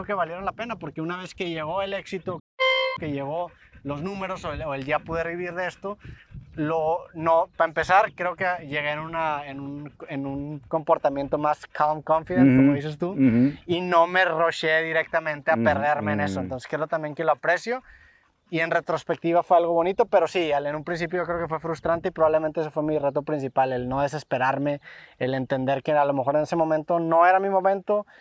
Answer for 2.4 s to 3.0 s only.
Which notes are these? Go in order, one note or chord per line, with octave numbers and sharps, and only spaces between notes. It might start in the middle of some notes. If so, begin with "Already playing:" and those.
C5